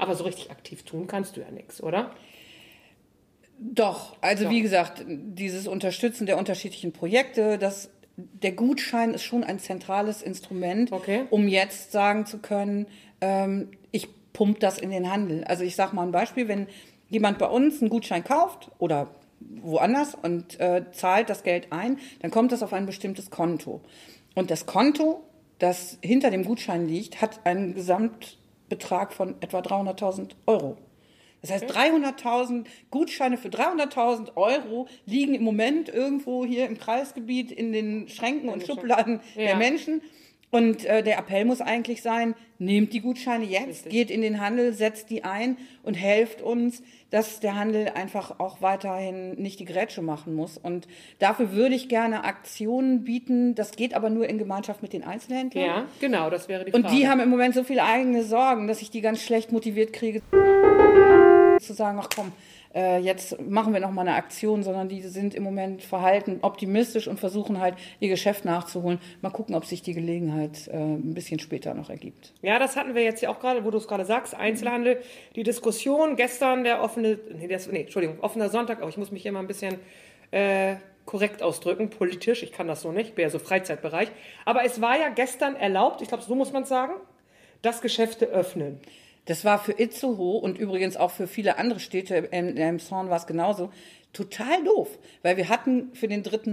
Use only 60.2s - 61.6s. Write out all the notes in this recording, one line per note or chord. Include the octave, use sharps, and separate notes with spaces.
G4
G#4
G#4
G4
F4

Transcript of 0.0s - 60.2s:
aber so richtig aktiv tun kannst du ja nichts, oder? Doch, also Doch. wie gesagt, dieses Unterstützen der unterschiedlichen Projekte, das, der Gutschein ist schon ein zentrales Instrument, Okay. um jetzt sagen zu können, ähm, ich pump das in den Handel. Also ich sage mal ein Beispiel, wenn jemand bei uns einen Gutschein kauft oder woanders und äh, zahlt das Geld ein, dann kommt das auf ein bestimmtes Konto. Und das Konto, das hinter dem Gutschein liegt, hat einen Gesamtbetrag von etwa 300.000 Euro. Das heißt, 300.000 Gutscheine für 300.000 Euro liegen im Moment irgendwo hier im Kreisgebiet in den Schränken und Schubladen Ja. der Menschen. Und äh, der Appell muss eigentlich sein, nehmt die Gutscheine jetzt, Richtig. geht in den Handel, setzt die ein und helft uns, dass der Handel einfach auch weiterhin nicht die Grätsche machen muss. Und dafür würde ich gerne Aktionen bieten. Das geht aber nur in Gemeinschaft mit den Einzelhändlern. Ja, genau, das wäre die Und Frage. die haben im Moment so viele eigene Sorgen, dass ich die ganz schlecht motiviert kriege